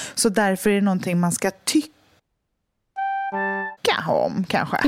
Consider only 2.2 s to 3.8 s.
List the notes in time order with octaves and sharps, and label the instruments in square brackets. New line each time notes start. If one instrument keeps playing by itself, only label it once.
[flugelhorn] G5
[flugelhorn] G3 [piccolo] A5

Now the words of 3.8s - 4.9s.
om kanske.